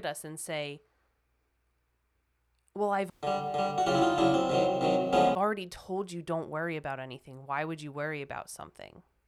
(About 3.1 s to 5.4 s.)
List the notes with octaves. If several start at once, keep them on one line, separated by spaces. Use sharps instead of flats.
D3 G3
D3 G3
F#4
C#3 F#3 F4 G4
E4
D#4 F4
C#3 F#3 D4 E4
C4
C3 D#3 F#3
C3 D#3 F#3
D3 F3 G#3 B3 C#4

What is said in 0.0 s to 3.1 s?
us and say well i've